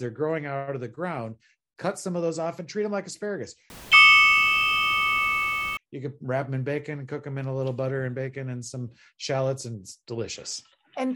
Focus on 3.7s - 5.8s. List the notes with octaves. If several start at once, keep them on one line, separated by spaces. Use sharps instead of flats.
D6 D#6 C#7 E7 G7